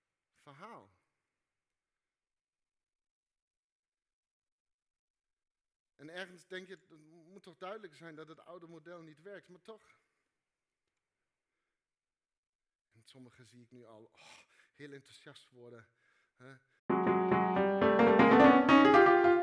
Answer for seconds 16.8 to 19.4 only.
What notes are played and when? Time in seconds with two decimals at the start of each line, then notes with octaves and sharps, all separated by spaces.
16.90 F#3 G#3
17.07 F#3 G#3
17.31 F#3 G#3
17.56 G3
17.81 G3 A3
17.99 A#3
18.07 G3 A3
18.19 G#3 A#3
18.31 A3 B3
18.40 D4
18.44 B3 C#4
18.69 C#4 D#4
18.85 G#4
18.94 F4 G4
19.06 F4 G4
19.24 F4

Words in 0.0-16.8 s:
verhaal. En ergens denk je, het moet toch duidelijk zijn dat het oude model niet werkt, maar toch. En sommigen zie ik nu al oh, heel enthousiast worden.